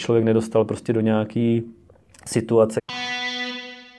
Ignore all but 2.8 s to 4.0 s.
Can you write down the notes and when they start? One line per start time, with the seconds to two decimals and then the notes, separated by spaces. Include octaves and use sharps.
2.90 B3